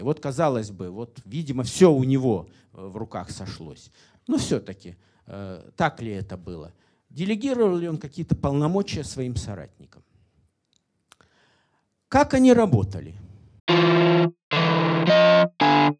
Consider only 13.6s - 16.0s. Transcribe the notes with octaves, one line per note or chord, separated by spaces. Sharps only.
E3 F4
D3 E3
F3 D#5
D3 G#5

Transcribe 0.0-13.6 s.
Вот, казалось бы, вот, видимо, все у него э, в руках сошлось. Но все-таки, э, так ли это было? Делегировал ли он какие-то полномочия своим соратникам? Как они работали?